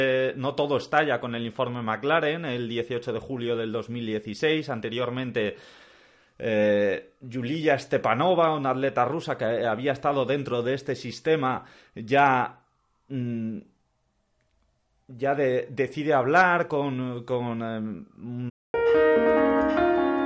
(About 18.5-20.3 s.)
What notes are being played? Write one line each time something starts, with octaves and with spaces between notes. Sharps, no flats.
A#4
D#4
A#3
D#4
C#4
D#4
D#4
F4
C#4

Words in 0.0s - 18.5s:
no todo estalla con el informe McLaren el 18 de julio del 2016. Anteriormente, eh, Yulia Stepanova, una atleta rusa que había estado dentro de este sistema, ya mm, ya decide hablar con, con em,